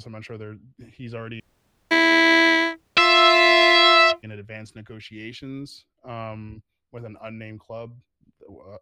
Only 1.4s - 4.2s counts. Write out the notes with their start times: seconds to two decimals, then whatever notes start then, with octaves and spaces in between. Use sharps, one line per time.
1.91 E4
2.97 F4 E5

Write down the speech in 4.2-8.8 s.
in advanced negotiations um, with an unnamed club. uh,